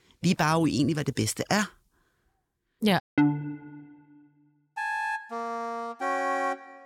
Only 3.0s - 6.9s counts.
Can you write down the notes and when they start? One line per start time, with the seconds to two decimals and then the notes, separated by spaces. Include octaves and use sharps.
3.18 D3
4.77 G#5 A5
5.31 A#3
6.01 C#4 F#4 G5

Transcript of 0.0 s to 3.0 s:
Vi er bare uenige, hvad det bedste er. Ja.